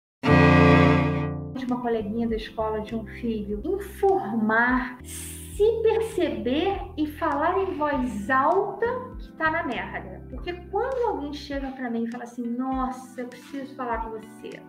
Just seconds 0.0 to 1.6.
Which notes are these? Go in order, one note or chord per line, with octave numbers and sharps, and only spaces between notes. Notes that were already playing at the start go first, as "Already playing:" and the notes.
F2 D3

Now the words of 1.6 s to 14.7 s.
de uma coleguinha da escola de um filho. Informar se perceber e falar em voz alta que tá na merda. Porque quando alguém chega para mim e fala assim: Nossa, eu preciso falar com você,